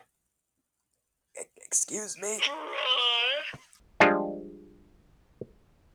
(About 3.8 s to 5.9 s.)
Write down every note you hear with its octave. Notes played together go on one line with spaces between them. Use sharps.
F3 G3 G#3 D4 F4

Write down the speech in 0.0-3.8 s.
Excuse me. Bruh.